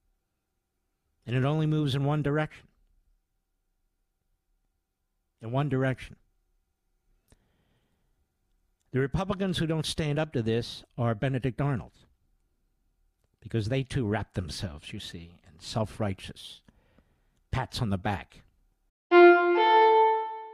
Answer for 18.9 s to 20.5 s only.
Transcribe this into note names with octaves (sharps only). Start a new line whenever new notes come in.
F4
A4